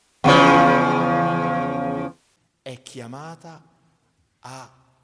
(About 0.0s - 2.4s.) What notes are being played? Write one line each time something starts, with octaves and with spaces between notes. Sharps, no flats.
E2 C#3 F3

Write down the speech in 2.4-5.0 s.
è chiamata a